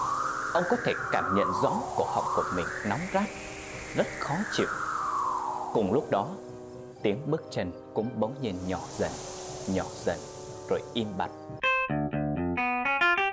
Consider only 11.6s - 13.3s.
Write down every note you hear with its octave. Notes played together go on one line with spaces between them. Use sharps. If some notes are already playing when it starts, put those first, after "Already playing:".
C5
D2
D2
F2
B3
C#4
F4
G4